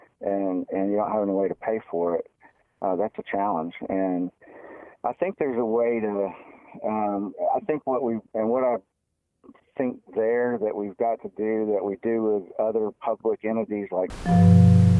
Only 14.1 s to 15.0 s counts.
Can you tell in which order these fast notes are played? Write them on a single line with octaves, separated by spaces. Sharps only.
F3 G2 B2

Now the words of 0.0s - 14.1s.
and and you don't have any way to pay for it, uh, that's a challenge. And I think there's a way to. Um, I think what we and what I think there that we've got to do that we do with other public entities like